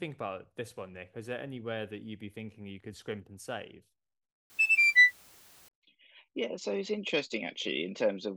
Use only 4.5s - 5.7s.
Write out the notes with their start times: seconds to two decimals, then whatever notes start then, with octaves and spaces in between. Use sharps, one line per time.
4.58 E7
4.69 E7
4.77 D7
4.95 B6